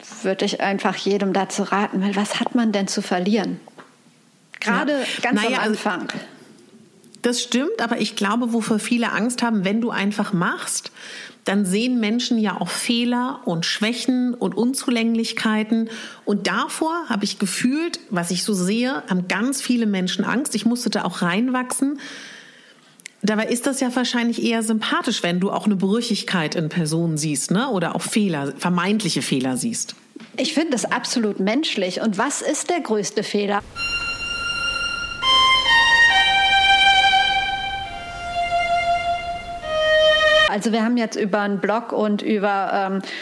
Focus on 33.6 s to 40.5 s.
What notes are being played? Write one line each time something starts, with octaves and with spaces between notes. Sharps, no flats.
F6
F6
C6
A#5
G5
F5
D#5